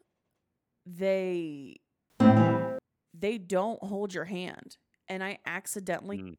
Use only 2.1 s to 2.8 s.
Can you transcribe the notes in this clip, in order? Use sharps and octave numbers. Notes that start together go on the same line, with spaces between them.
A2 C4
E3 G3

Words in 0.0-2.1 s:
they